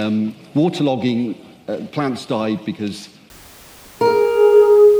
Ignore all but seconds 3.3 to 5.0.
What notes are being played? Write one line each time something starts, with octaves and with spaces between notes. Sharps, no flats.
G#4 A#4